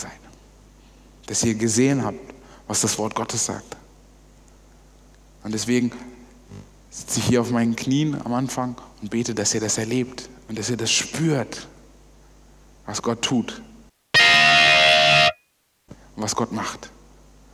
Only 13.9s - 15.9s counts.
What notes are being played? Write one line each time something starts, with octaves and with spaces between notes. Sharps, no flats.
D#5 F5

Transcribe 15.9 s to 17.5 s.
und was Gott macht.